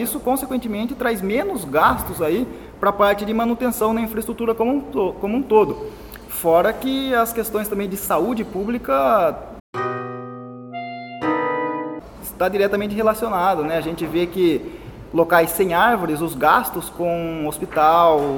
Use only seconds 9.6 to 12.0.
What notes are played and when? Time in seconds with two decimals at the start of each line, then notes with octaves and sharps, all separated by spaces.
9.74 B2 G4 D#5
10.73 F5
11.22 D3 D#3 D#4 B4